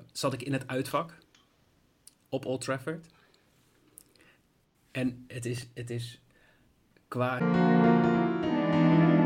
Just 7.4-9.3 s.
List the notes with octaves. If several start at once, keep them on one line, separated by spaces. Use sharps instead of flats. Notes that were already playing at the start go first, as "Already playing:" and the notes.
Already playing: D3 F3 A#3 A#4
F#4
F4
F4
E4
E3 G#3 B3 D4 D#4
D#4
E4
F4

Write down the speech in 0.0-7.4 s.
zat ik in het uitvak op Old Trafford. En het is, het is qua